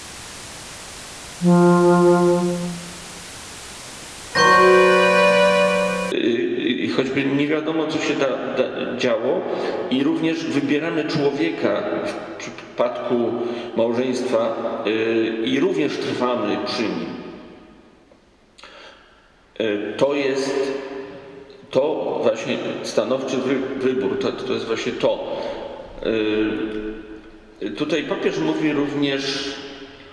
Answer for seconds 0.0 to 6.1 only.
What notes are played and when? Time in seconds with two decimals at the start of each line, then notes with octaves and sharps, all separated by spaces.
1.42 F3
4.35 F#3 B4 C5 D5 C#6 G6 A#6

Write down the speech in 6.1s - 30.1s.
i choćby nie wiadomo, co się da, da, działo, i również wybieramy człowieka w przypadku małżeństwa i również trwamy przy nim. To jest to właśnie stanowczy wybór, to, to jest właśnie to. Tutaj papież mówi również